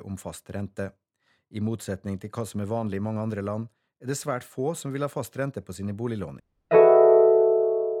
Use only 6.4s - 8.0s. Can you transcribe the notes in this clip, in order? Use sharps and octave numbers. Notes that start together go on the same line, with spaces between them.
F#4 G#4 A4 B4 D#5 E5